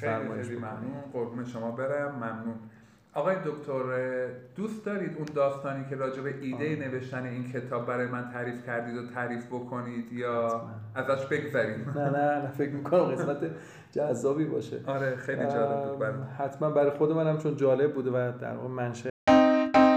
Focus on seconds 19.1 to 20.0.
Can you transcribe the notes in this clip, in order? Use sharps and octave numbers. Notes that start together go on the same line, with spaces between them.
C4 D#4
C4 D#4